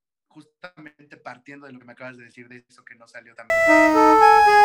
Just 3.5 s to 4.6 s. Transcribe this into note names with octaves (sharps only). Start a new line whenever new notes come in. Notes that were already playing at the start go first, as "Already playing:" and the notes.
Already playing: E5
D#4
A4
G#5
G#4